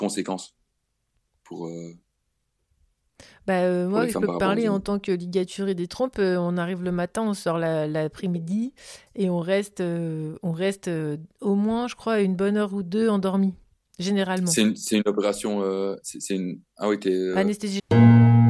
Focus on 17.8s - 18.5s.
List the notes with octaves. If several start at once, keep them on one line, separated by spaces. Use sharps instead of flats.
A#2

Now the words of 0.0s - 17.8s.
conséquences pour Bah, euh, moi, je peux parler en tant que ligaturée des trompes. euh, on arrive le matin, on sort la- l'après-midi et on reste, euh, on reste au moins, je crois, une bonne heure ou deux endormi, généralement. c'est une opération c'est une ah oui t'es Anesthésie t'es